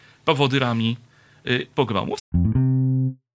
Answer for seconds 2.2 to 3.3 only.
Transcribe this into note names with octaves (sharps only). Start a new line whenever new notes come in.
F2
A2
C3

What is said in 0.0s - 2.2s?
powodyrami y, pogromów.